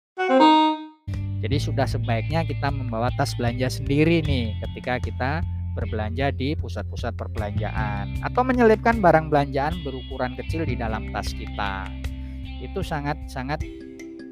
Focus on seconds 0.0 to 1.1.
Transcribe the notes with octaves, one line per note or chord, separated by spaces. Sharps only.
F#4
C4
D#4